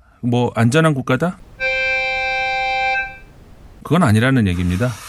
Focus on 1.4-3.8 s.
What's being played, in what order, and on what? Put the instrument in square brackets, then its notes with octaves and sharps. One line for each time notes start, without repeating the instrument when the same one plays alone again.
[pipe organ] C5 G5